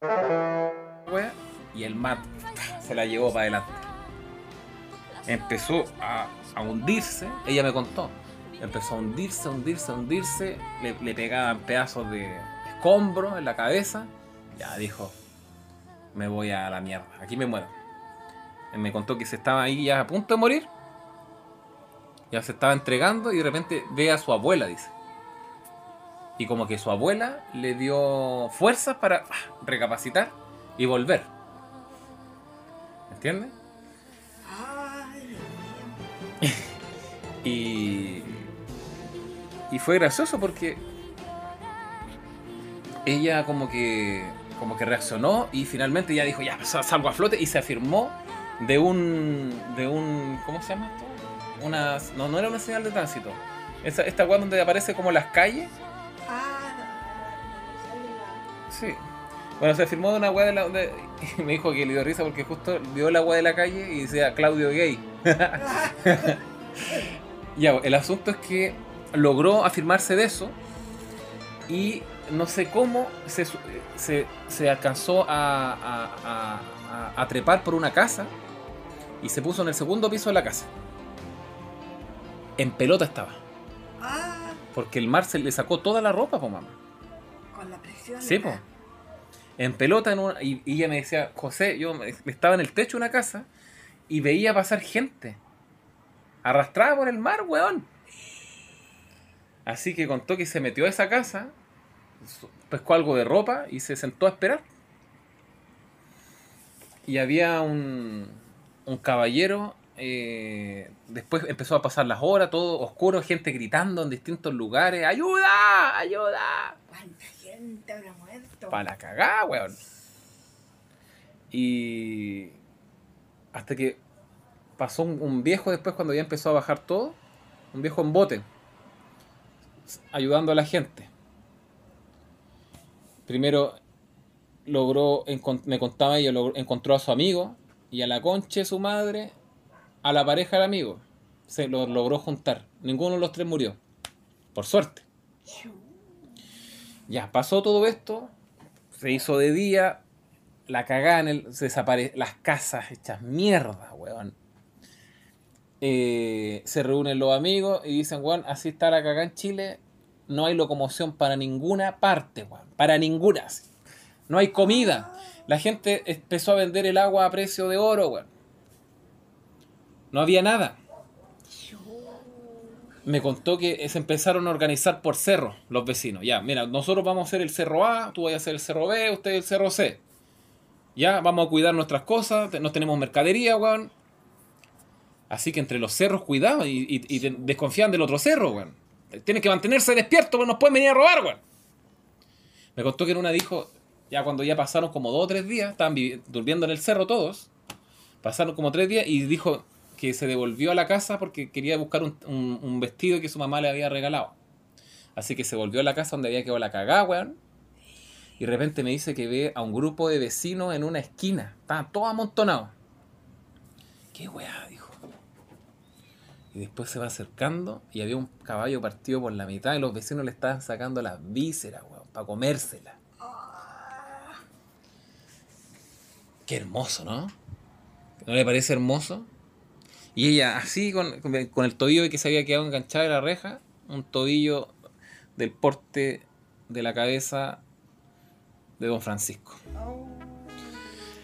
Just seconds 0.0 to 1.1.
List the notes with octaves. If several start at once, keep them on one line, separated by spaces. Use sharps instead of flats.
D#3
A3
F#3
C3
E3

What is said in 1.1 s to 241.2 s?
wea y el mar se la llevó para adelante. Empezó a, a hundirse, ella me contó. Empezó a hundirse, a hundirse, a hundirse. Le, le pegaban pedazos de escombros en la cabeza. Ya dijo, me voy a la mierda, aquí me muero. Él me contó que se estaba ahí ya a punto de morir. Ya se estaba entregando y de repente ve a su abuela, dice. Y como que su abuela le dio fuerzas para ah, recapacitar y volver. ¿Entiendes? Y, y fue gracioso porque ella como que como que reaccionó y finalmente ya dijo ya sa- salgo a flote y se afirmó de un de un ¿cómo se llama esto? Una no, no era una señal de tránsito. Esa, esta weá donde aparece como las calles. Ah, Sí. Bueno, se firmó de una weá de la donde y me dijo que le dio risa porque justo vio la weá de la calle y decía Claudio Gay. ya, el asunto es que logró afirmarse de eso y no sé cómo se, se, se alcanzó a, a- a- a- a trepar por una casa y se puso en el segundo piso de la casa. En pelota estaba, ah, porque el mar se le sacó toda la ropa, po mamá. con la presión. Sí, po. En pelota en una- y, y ella me decía, José, yo estaba en el techo de una casa y veía pasar gente. Arrastrada por el mar, weón. Así que contó que se metió a esa casa, pescó algo de ropa y se sentó a esperar. Y había un, un caballero, eh, después empezó a pasar las horas, todo oscuro, gente gritando en distintos lugares, ¡ayuda! ¡ayuda! ¿Cuánta gente habrá muerto? Para la cagada, weón. Y. Hasta que pasó un, un viejo después cuando ya empezó a bajar todo. Un viejo en bote. Ayudando a la gente. Primero logró, me contaba ella, encontró a su amigo y a la concha de su madre, a la pareja del amigo. Se lo logró juntar. Ninguno de los tres murió. Por suerte. Ya, pasó todo esto, se hizo de día, la cagada en el. Se las casas hechas mierda, weón. Eh, se reúnen los amigos y dicen, weón, así está la cagada en Chile, no hay locomoción para ninguna parte, weón. Para ninguna. No hay comida. La gente empezó a vender el agua a precio de oro, weón. No había nada. Me contó que se empezaron a organizar por cerro los vecinos. Ya, mira, nosotros vamos a hacer el cerro A, tú vas a hacer el cerro B, usted el cerro C. Ya, vamos a cuidar nuestras cosas, no tenemos mercadería, weón. Así que entre los cerros, cuidado y, y- y de- desconfían del otro cerro, weón. Tienes que mantenerse despierto, porque nos pueden venir a robar, weón. Me contó que en una dijo, ya cuando ya pasaron como dos o tres días, estaban durmiendo en el cerro todos, pasaron como tres días y dijo que se devolvió a la casa porque quería buscar un vestido que su mamá le había regalado. Así que se volvió a la casa donde había quedado la cagada, weón. Y de repente me dice que ve a un grupo de vecinos en una esquina. Estaban todos amontonados. ¿Qué weá? Dijo. Y después se va acercando y había un caballo partido por la mitad y los vecinos le estaban sacando las vísceras, weón, para comérselas. Qué hermoso, ¿no? ¿No le parece hermoso? Y ella así con, con- el tobillo que se había quedado enganchado en la reja, un tobillo del porte de la cabeza de don Francisco.